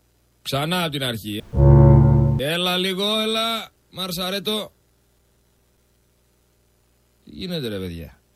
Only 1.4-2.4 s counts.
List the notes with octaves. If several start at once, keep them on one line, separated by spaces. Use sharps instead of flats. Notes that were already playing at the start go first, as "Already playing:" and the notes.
C#2 A2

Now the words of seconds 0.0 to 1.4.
Ξανά από την αρχή.